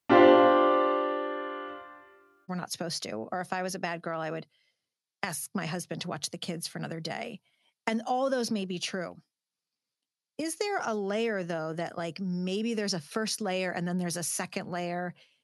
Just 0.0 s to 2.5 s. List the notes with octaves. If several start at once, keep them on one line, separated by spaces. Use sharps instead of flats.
D4 F4 G4 C5 D5